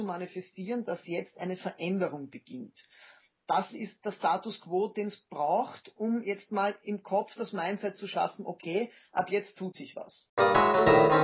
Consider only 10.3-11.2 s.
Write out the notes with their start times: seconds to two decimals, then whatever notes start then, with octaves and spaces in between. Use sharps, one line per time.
10.38 G2 A#3 D5 D#6
10.55 F#3 G#3 E4 G#4 C#5
10.74 F#3 A3
10.87 A#1 A2 D#3 E4 E5 A#5
11.10 D#3 C4 C#4